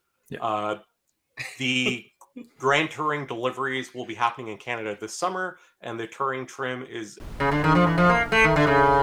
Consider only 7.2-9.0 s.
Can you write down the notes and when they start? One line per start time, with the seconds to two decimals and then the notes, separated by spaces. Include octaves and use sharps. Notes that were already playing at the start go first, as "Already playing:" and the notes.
7.40 C#3
7.52 D3
7.64 D#3
7.75 F3
7.87 E3
7.98 F3
8.10 A#3
8.32 A3
8.44 D#3
8.56 D3
8.67 C#3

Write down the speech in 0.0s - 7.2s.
Yeah. Uh, the Grand Touring deliveries will be happening in Canada this summer, and the Touring trim is